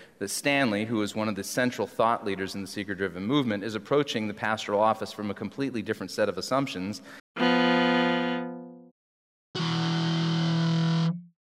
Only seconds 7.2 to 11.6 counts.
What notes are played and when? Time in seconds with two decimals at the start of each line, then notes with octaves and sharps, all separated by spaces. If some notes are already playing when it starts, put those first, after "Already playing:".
7.37 F3 B3
9.56 E3 F#4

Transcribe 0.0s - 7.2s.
that Stanley, who is one of the central thought leaders in the seeker driven movement, is approaching the pastoral office from a completely different set of assumptions